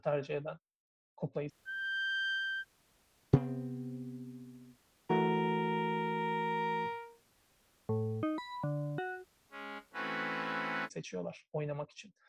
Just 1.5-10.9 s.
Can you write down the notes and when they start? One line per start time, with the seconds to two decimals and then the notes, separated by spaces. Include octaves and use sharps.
1.68 G6
3.33 C3 B3 C4
5.10 E3 A3 F#4 A#4
7.89 A2
8.23 D#4
8.38 B5
8.63 D3
8.98 F#4
9.51 G#3 C#4
9.93 E3 A3 C4 C#4 F#4 B4